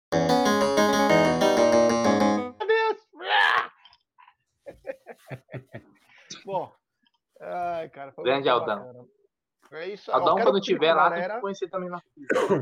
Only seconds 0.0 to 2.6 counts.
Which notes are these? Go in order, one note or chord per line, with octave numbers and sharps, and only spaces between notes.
E2 C#4
B3 C#4
G#3
C#3
G#3 D#4
C#4
G#3
C#4
E2 D#4
B2
G3 D#4
A#2 D#4
A#2
A#2
G#2 C#4
G#2 C#4
B3